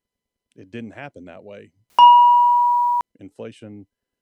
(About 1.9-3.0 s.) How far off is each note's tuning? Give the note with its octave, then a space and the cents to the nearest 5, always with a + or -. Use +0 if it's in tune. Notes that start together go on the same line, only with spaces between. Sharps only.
B5 -40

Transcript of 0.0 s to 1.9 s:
it didn't happen that way.